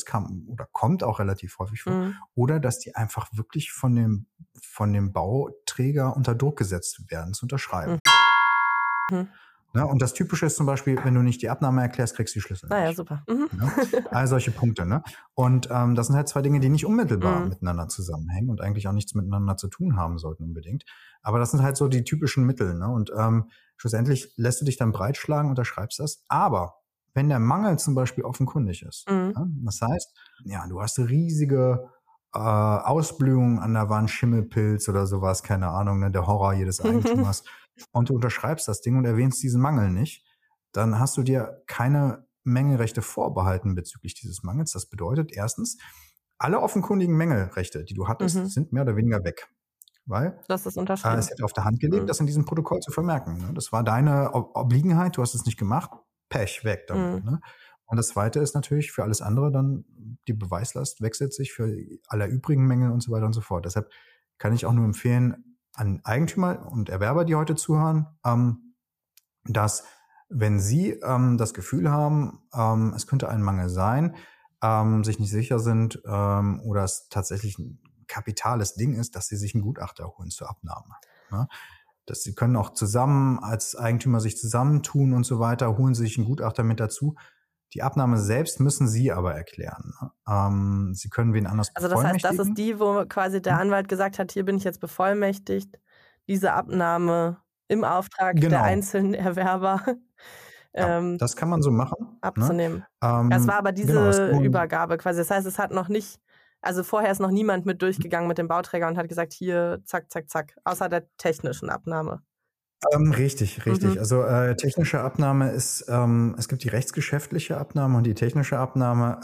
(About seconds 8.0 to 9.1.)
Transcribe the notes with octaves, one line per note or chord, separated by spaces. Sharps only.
A#5 B5 C#6 F6 G#6 C7